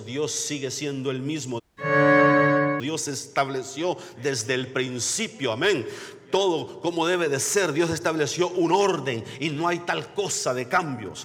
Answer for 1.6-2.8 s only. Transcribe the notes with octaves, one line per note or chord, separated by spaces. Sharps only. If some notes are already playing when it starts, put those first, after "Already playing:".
D3 C#5